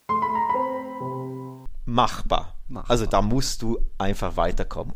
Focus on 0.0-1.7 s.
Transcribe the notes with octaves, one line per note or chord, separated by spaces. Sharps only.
A3 C6
B5
A#5
C4 B5
C3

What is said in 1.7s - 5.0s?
machbar. Machbar. Also da musst du einfach weiterkommen.